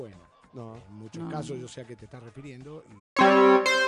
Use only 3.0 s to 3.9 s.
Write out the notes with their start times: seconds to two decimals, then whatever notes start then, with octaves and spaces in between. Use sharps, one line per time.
3.16 G3 C4 C#5
3.66 C5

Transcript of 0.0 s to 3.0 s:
buena. No. En muchos No. casos yo sé a qué te estás refiriendo